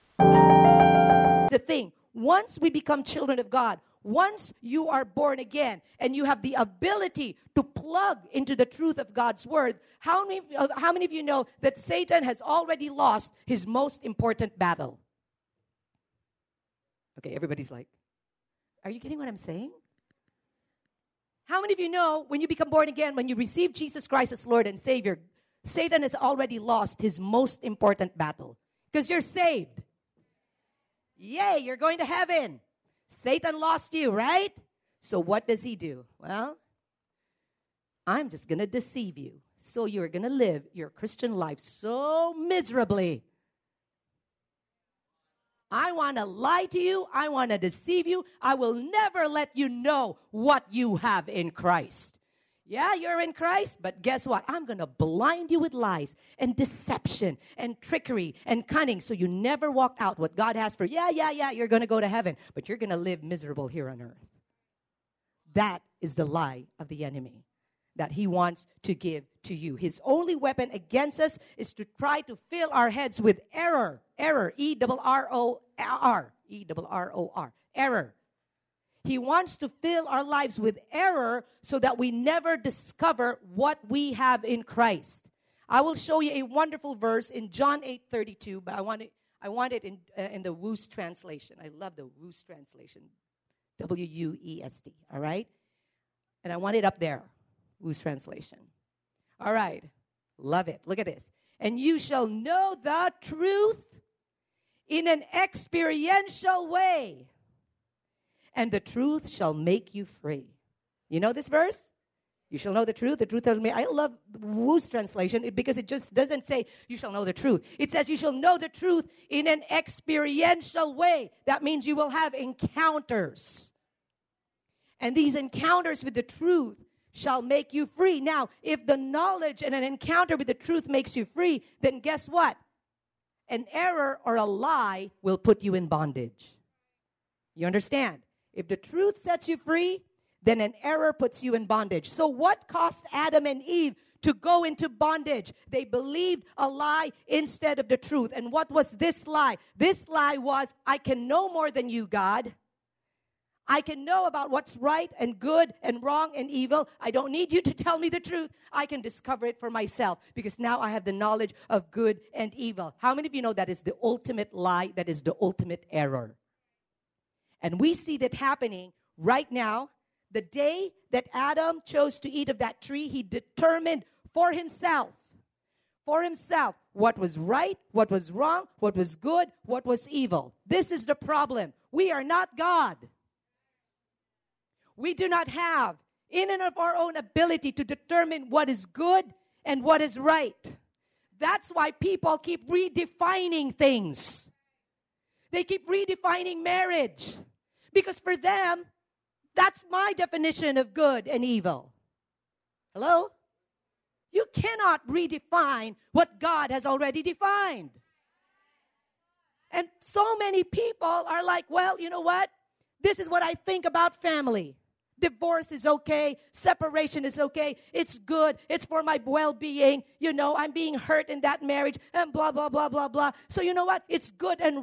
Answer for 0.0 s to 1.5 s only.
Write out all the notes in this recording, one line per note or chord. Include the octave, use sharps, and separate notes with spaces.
F2 D3 G3 G5
A#5
G5
F5
G5
F5
G5
G5